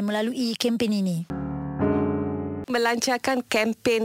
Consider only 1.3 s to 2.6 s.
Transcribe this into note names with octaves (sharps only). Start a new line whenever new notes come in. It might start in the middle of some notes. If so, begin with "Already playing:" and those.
Already playing: D2 C#3 F#3
F#2 D3 G#3